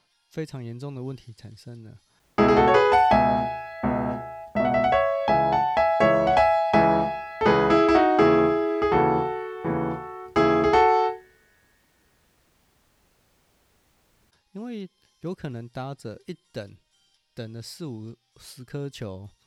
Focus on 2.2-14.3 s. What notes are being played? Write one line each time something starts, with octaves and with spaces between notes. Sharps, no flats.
C#2 B2 E4 G#4
G#4
F#4 A4
C#5
G#4 B4
F#5 A5
C#2 B2 E5 G#5
C#2 B2
C#2 B2 E5
F#5
E5
F#5
C#5 E5
C#2 C#3 E3 E5 G#5
F#5 A5
E5 G#5
C#2 C#3 E3 C#5 E5
F#5
E5 G#5
C#2 C#3 E3 E5 G#5
A4
C#2 C#3 E3 G#4 B4
E4 G#4
E4
D#4 F#4
D#2 C#3 E3 E4 G#4
G#4
D#2 C#3 E3 F#4 A4
D#2 C#3 E3
D#2 C#3 E3 E4 G#4
G#4
F#4 A4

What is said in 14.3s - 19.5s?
因为。有可能打者一等，等了四五十颗球，